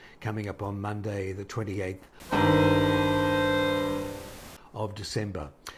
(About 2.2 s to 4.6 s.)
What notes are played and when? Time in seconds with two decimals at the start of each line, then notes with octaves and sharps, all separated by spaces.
2.31 G#1 G2 C5 A#5